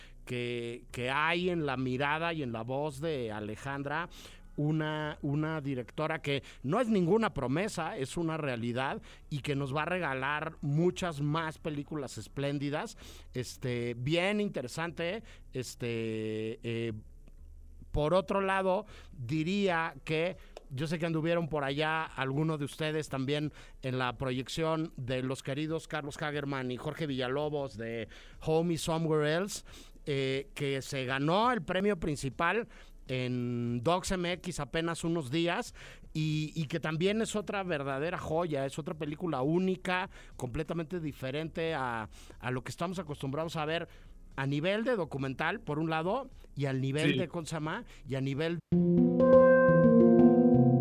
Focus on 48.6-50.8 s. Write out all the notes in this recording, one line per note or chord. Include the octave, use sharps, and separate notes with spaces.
F3
B3
C5
C5
E3
A#3
F4
B3
C3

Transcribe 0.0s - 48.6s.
que, que, hay en la mirada y en la voz de Alejandra una, una directora que no es ninguna promesa, es una realidad y que nos va a regalar muchas más películas espléndidas. Este, bien interesante. Este, eh, por otro lado, diría que yo sé que anduvieron por allá algunos de ustedes también en la proyección de los queridos Carlos Hagerman y Jorge Villalobos de Home Somewhere Else, eh, que se ganó el premio principal en Docs MX apenas unos días y, que también es otra verdadera joya, es otra película única, completamente diferente a, lo que estamos acostumbrados a ver a nivel de documental, por un lado, y al nivel de Consama, y a nivel